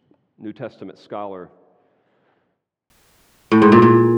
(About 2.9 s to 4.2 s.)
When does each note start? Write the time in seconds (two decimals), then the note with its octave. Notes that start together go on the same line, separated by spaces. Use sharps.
3.52 A2
3.62 G#2
3.72 A#2
3.82 A#2